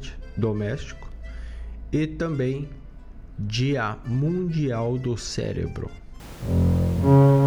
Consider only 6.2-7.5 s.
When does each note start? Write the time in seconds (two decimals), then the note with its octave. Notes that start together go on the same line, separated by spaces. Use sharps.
6.42 F1
6.99 C#3